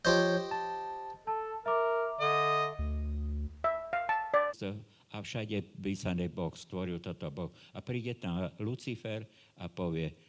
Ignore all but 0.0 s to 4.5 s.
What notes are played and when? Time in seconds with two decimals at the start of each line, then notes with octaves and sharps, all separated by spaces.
0.05 F3 G4 C5 C#5 D#5 G6
0.51 A5
1.27 A4 A5
1.66 A#4 E5 D6
2.21 D3 D#5
2.79 D2
3.64 E5
3.93 F5
4.09 A5
4.34 D5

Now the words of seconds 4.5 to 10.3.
a všade písané Boh, stvoril toto Boh. A príde tam Lucifer a povie,